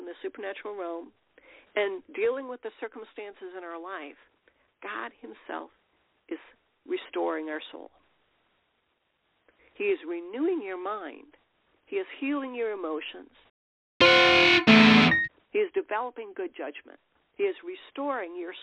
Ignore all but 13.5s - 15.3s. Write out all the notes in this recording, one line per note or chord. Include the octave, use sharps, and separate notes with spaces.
F4 C5 F#5
E2 D3 A3
A#6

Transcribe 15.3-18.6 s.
He is developing good judgment. He is restoring your